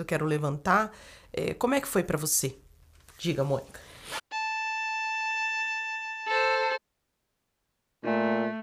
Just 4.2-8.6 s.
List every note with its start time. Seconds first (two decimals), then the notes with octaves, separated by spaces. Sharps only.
4.32 A5
6.27 A4 C5
8.05 A#2 A3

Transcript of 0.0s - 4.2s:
quero levantar. É, como é que foi para você? Diga, Mônica.